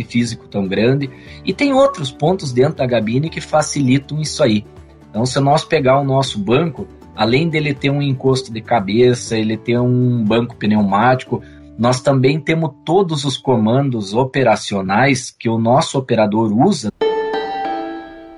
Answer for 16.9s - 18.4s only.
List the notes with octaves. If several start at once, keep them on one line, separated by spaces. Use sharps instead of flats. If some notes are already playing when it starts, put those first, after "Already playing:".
A4
G4
E4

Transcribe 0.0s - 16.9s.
físico tão grande. E tem outros pontos dentro da gabine que facilitam isso aí. Então, se nós pegar o nosso banco, além dele ter um encosto de cabeça, ele ter um banco pneumático, nós também temos todos os comandos operacionais que o nosso operador usa